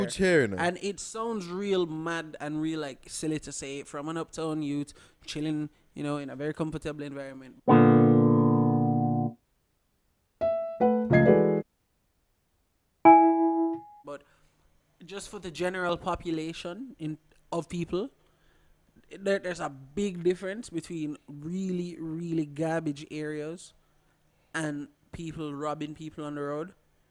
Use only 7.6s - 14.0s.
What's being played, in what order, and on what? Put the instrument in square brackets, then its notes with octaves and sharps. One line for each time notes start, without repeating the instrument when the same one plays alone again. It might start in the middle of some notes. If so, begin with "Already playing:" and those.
[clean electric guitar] A#2 D3 B3
[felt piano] E5
A3 B4 F#5
C#2 F3 A3 D#5 G#6 C7
E3 G#3 F#4 A4 B4 D5
[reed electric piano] E4 [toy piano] G#5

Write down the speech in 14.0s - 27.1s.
But just for the general population in of people, there, there's a big difference between really, really garbage areas and people robbing people on the road,